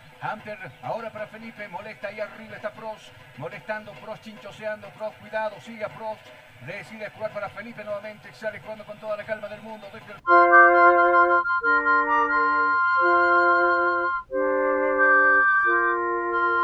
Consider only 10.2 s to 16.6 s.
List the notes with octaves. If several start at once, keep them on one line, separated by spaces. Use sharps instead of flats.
F4 C5 C6 F6
D6 G6
C6 F6
C6 F6
C6 F6
C6 F6
C6 F6
D4 A#4 C6 F6
C6 F6
A#5 D6
C6 F6
F4 C5
D4 G4 C5
D6 G6
F4 A#4
C6 F6